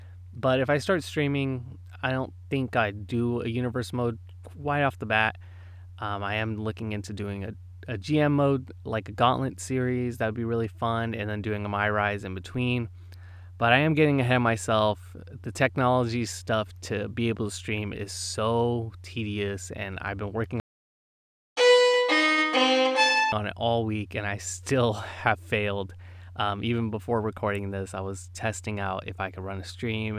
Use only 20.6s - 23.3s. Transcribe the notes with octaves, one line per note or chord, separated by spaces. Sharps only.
B4
D#4
C4
A5